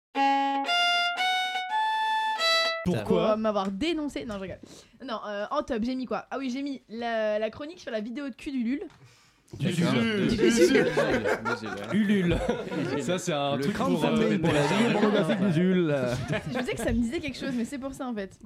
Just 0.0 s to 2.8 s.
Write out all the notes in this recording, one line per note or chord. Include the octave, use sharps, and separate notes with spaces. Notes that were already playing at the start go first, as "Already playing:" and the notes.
C#4
F5
F#5
A5
E5